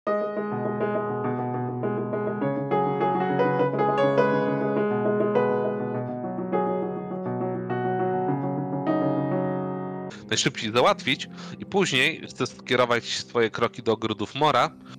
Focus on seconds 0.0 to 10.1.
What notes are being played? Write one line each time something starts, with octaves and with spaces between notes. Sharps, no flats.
G#3 D#5
G#3
G#3
B2
G#3
G#3
G#3
B2
B2
B2
B2
B2
G#3
G#3
G#3
G#3
C#3 C#5
C#3
F#3 G#4
C#3
F#3 G#4
F#3
F#4
C#3
B4
C#3
C#3 B4
G#3
G#4
G#3
C#5
C#3
G#3 B4
C#3
C#3
G#3
G#3
B2
G#3
G#3
B2 B4
B2
G#3
B2
B2
B2
F#3
F#3
F#3 G#4
F#3
F#3
F#3
F#3
B2
F#3
F#3
B2 F#4
F#3
F#3
B2
C#3
F#3
C#3
C#3
F#3 D#4
C#3
C#3
F#3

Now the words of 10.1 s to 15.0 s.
najszybciej załatwić i później chcę skierować swoje kroki do ogrodów Mora